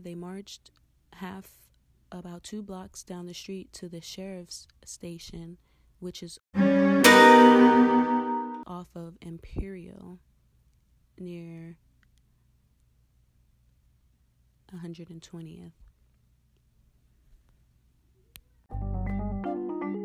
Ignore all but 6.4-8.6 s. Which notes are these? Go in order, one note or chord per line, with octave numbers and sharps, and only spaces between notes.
G3 C#4
B3 D#4 G4 A#4 B4